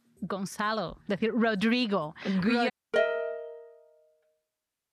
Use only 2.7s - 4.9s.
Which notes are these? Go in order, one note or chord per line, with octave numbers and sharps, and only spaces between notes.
A#4 D#5 E5